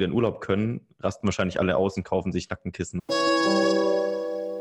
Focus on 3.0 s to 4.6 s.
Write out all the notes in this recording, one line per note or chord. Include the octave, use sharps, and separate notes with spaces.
E3 C#5
E3
G3
G3